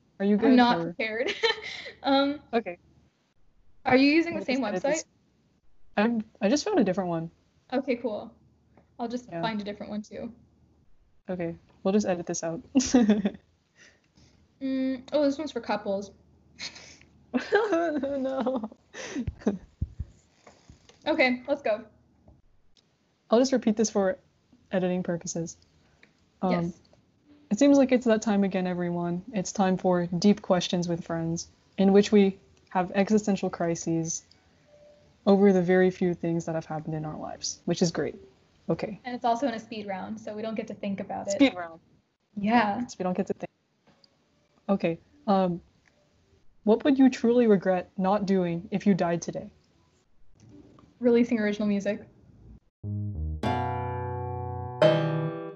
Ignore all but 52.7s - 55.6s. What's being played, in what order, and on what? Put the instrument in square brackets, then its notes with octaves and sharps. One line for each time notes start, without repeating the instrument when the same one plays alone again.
[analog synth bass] G#2
D#2
[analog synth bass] F#2 [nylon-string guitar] B2 F5
[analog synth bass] D#3 [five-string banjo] E3 G3 D#5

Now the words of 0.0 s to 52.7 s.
Are you good? I'm not or- prepared. um, Okay. are you using the same website? I'm. I just found a different one. Okay, cool. I'll just Yeah. find a different one too. Okay, we'll just edit this out. Mm, oh, this one's for couples. no. Okay, let's go. I'll just repeat this for editing purposes. Um, yes. It seems like it's that time again, everyone. It's time for Deep Questions with Friends, in which we have existential crises over the very few things that have happened in our lives, which is great. Okay. And it's also in a speed round, so we don't get to think about it. Speed round. Yeah. So we don't get to think. Okay. Um, what would you truly regret not doing if you died today? releasing original music.